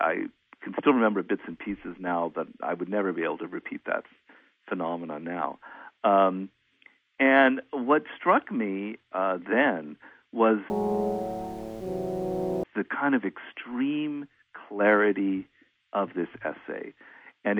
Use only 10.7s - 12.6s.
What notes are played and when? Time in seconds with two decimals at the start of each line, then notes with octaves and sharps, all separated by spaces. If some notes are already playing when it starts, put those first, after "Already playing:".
Already playing: A2 F#3 G#3
11.82 C3 E3 F#3